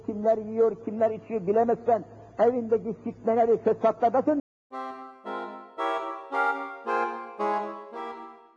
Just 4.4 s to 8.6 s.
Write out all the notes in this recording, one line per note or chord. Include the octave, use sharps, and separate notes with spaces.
C4 G4 C5 E5
G#3 C4 F4 A#4 E5
E4 G4 A#4 C#5 E5
C#4 G4 A#4 F5
A#3 F4 G#4 C5 G5
G#3 E4 G#4 C#5
A#3 E4 G4 A#4 E5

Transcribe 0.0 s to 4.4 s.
kimler yiyor, kimler içiyor bilemezsen evindeki fitneleri, fesatlardan